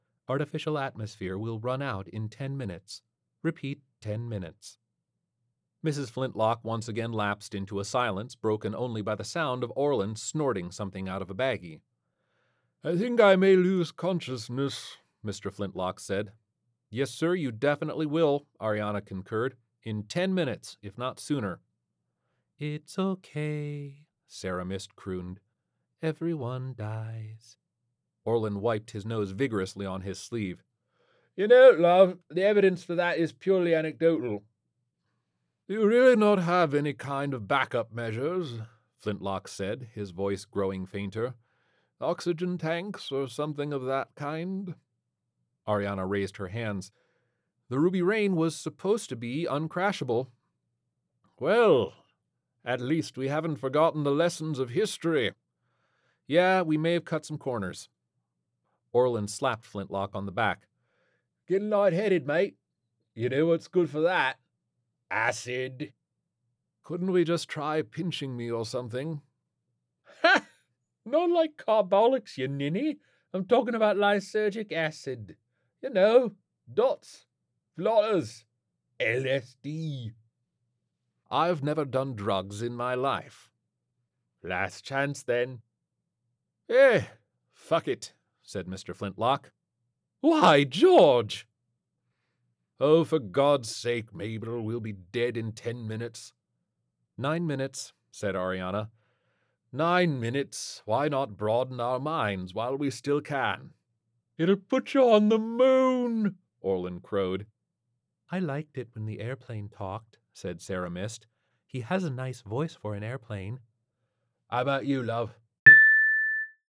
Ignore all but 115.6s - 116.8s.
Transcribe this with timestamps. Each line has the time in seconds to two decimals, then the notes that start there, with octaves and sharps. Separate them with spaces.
115.66 A6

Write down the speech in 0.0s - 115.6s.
Artificial atmosphere will run out in ten minutes. Repeat ten minutes. Mrs. Flintlock once again lapsed into a silence broken only by the sound of Orland snorting something out of a baggie. I think I may lose consciousness, Mr. Flintlock said. Yes, sir, you definitely will, Ariana concurred. In ten minutes, if not sooner. It's okay, Sarah Mist crooned. Everyone dies. Orland wiped his nose vigorously on his sleeve. You know, love, the evidence for that is purely anecdotal. Do you really not have any kind of backup measures? Flintlock said, his voice growing fainter. Oxygen tanks or something of that kind? Ariana raised her hands. The Ruby Rain was supposed to be uncrashable. Well, at least we haven't forgotten the lessons of history. Yeah, we may have cut some corners. Orland slapped Flintlock on the back. Getting light-headed, mate. You know what's good for that? Acid. Couldn't we just try pinching me or something? Ha! Not like carbolics, you ninny. I'm talking about lysergic acid. You know, dots, blotters, LSD. I've never done drugs in my life. Last chance, then. Eh, fuck it, said Mr. Flintlock. Why, George! Oh, for God's sake, Mabel, we'll be dead in ten minutes. Nine minutes, said Ariana. Nine minutes. Why not broaden our minds while we still can? It'll put you on the moon, Orland crowed. I liked it when the airplane talked, said Sarah Mist. He has a nice voice for an airplane. How about you, love?